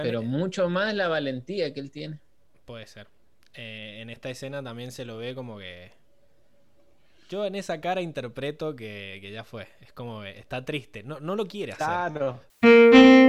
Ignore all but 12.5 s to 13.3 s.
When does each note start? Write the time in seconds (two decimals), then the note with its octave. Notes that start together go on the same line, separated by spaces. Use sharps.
12.63 A#3
12.92 C4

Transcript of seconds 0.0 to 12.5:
Pero mucho más la valentía que él tiene. Puede ser. Eh, en esta escena también se lo ve como que. Yo en esa cara interpreto que, ya fue. Es como que está triste. No, no lo quiere hacer. Claro.